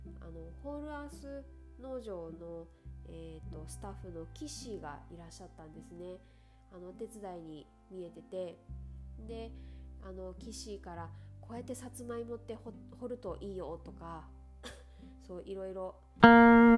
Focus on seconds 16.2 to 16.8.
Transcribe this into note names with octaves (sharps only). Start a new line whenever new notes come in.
A#3